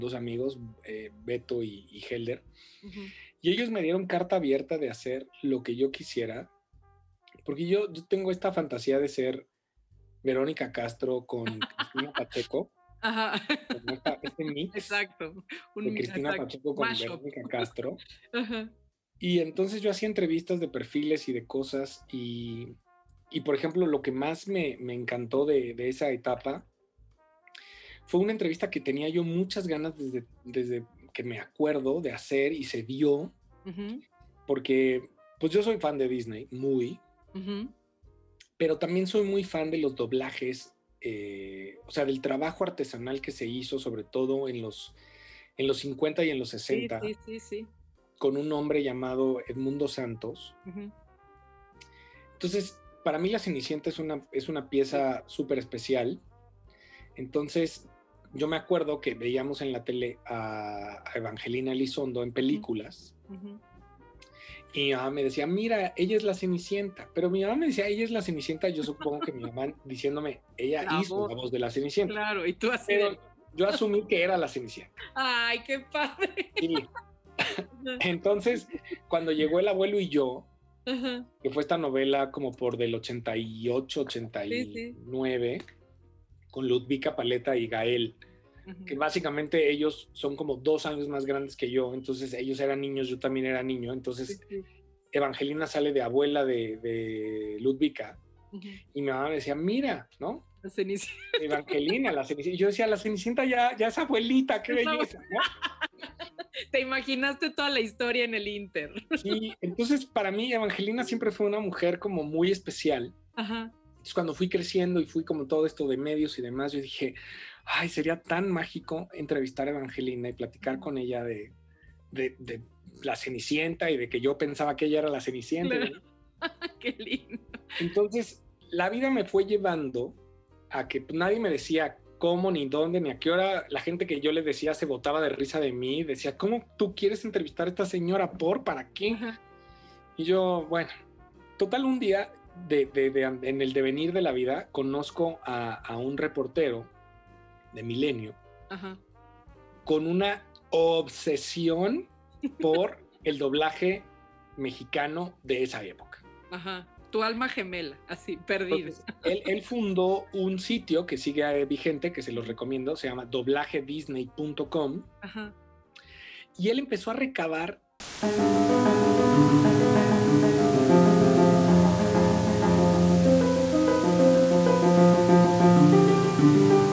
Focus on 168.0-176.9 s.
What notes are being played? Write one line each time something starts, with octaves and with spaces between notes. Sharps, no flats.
G#3
G2
G2
B3
G#3
G2
B3
D3
D3
G#3
B3
G#3
G#3
D3
G#3
G2
C3
F3
G#3
C3
F3
C3
F2
F2
G#3
F2
G#3
G#3
F2
F3
F2
F3
C4
B4
C4
D#4
B4
F3
C4
C4
F3
B4
F3
F3
F3
F3
F3
F3
D3
G4
G4
G4
D3
G3
G4